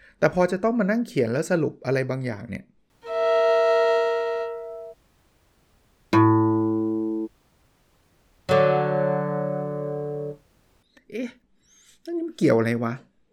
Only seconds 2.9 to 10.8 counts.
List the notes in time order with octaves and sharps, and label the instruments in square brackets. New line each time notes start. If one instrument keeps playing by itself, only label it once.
[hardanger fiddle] A#4 E5
[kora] A2
[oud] D3 F#3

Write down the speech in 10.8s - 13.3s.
เอ๊ะนั่นมันเกี่ยวอะไรวะ